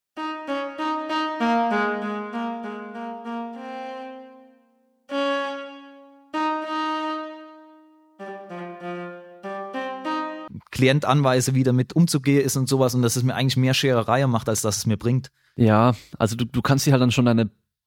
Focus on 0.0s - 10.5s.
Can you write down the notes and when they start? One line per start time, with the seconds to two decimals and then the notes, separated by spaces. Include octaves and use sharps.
0.17 D#4
0.48 C#4
0.79 D#4
1.09 D#4
1.40 A#3
1.71 G#3
2.02 G#3
2.33 A#3
2.64 G#3
2.94 A#3
3.25 A#3
3.56 C4
5.11 C#4
6.34 D#4
6.65 D#4
8.20 G3
8.50 F3
8.81 F3
9.44 G3
9.74 C4
10.05 D#4